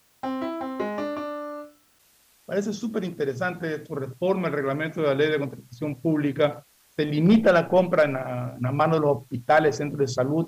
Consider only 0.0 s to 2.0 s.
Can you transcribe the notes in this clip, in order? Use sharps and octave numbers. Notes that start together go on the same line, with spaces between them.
C4
E4
C4
G#3
D4
D4